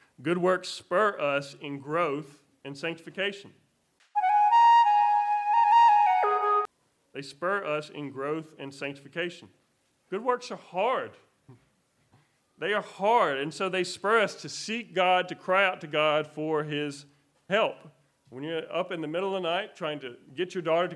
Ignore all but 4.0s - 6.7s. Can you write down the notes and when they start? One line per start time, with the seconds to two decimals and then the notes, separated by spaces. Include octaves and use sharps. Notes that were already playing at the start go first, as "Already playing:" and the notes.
4.16 G#5
4.22 F#5
4.29 G#5
4.51 A#5
4.85 G#5
5.54 A#5
5.64 G#5
5.72 A#5
5.89 G#5
6.07 F#5
6.23 G#4
6.41 G#4